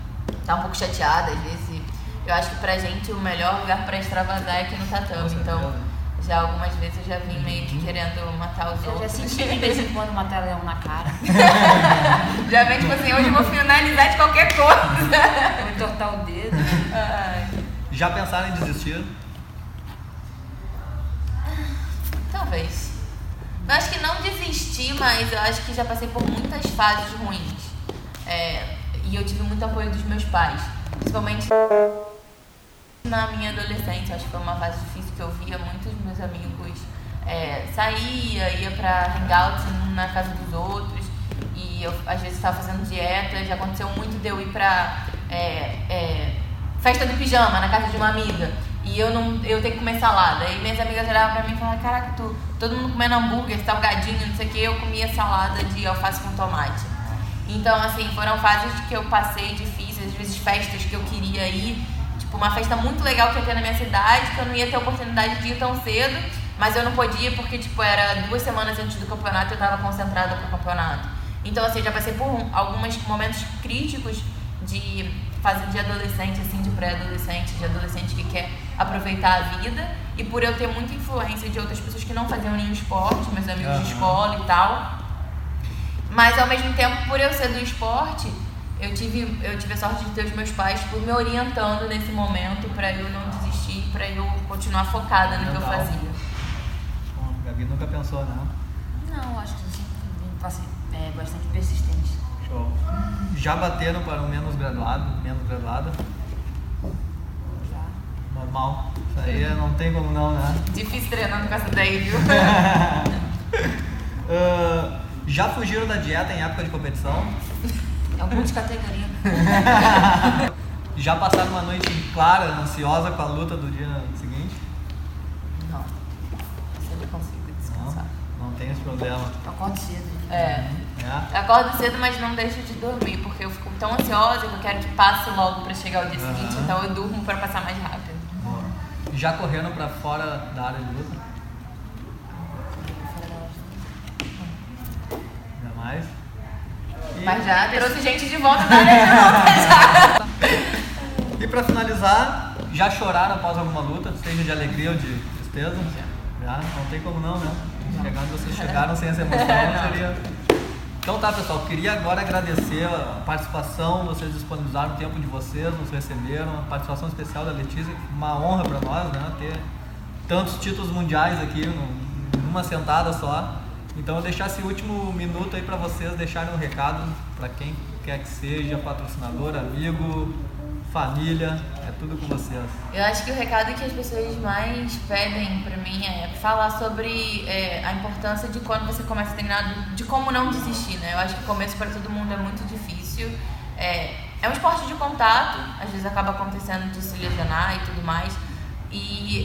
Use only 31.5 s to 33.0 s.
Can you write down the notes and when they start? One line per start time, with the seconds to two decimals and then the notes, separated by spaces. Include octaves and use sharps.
31.51 A3
31.70 G#3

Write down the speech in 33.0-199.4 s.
na minha adolescência, acho que foi uma fase difícil que eu via muitos meus amigos é, saía, ia pra hangouts na casa dos outros. E eu às vezes estava fazendo dieta, já aconteceu muito de eu ir pra é, é, festa do pijama na casa de uma amiga. E eu não eu tenho que comer salada. E minhas amigas olhavam pra mim e falavam, caraca, tu, todo mundo comendo hambúrguer, salgadinho, não sei o que, eu comia salada de alface com tomate. Então, assim, foram fases que eu passei difíceis, às vezes festas que eu queria ir. Tipo, uma festa muito legal que ia ter na minha cidade, que eu não ia ter oportunidade de ir tão cedo, mas eu não podia porque, tipo, era duas semanas antes do campeonato e eu tava concentrada pro campeonato. Então, assim, já passei por um- alguns momentos críticos de fase de adolescente, assim, de pré-adolescente, de adolescente que quer aproveitar a vida. E por eu ter muita influência de outras pessoas que não faziam nenhum esporte, meus amigos de Aham. escola e tal, mas ao mesmo tempo, por eu ser do esporte, eu tive, eu tive a sorte de ter os meus pais tipo, me orientando nesse momento pra eu não desistir, pra eu continuar focada no que eu Legal. fazia. Gabi nunca pensou, não. Não, acho que eu sempre passei é, bastante persistente. Show. Já bateram para um menos graduado, menos graduada? Já. Normal. Isso aí não tem como não, né? Difícil treinando com essa daí, viu? Ah, já fugiram da dieta em época de competição? É um monte de categoria. Já passaram uma noite clara, ansiosa com a luta do dia seguinte? Tem esse problema. Eu acordo cedo. É. É? Eu acordo cedo, mas não deixo de dormir, porque eu fico tão ansiosa que eu quero que passe logo pra chegar o dia Aham. seguinte, então eu durmo pra passar mais rápido. Boa. Já correram pra fora da área de luta? Ainda mais? E, Mas já trouxe gente de volta da área de luta já. e pra finalizar, já choraram após alguma luta? Seja de alegria ou de tristeza? Já. Não tem como não, né? Chegando, vocês chegaram sem essa emoção, Não. seria... Então tá, pessoal, queria agora agradecer a participação, vocês disponibilizaram o tempo de vocês, nos receberam, a participação especial da Letícia, uma honra para nós, né, ter tantos títulos mundiais aqui num- numa sentada só. Então eu deixar esse último minuto aí para vocês deixarem um recado para quem quer que seja, patrocinador, amigo, família, é tudo com vocês. Eu acho que o recado que as pessoas mais pedem pra mim é falar sobre é, a importância de quando você começa a treinar, de como não desistir, né? Eu acho que o começo para todo mundo é muito difícil. É, é um esporte de contato, às vezes acaba acontecendo de se lesionar e tudo mais. E